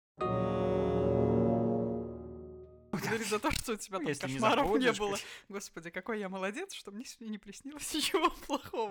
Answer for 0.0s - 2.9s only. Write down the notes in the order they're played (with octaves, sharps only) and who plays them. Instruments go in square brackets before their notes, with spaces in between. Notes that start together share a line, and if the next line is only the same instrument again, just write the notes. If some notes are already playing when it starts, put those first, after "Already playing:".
[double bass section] A#1 D#2 [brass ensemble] A#2 C#3 [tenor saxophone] F#3 [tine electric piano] F#4 D#5 D#6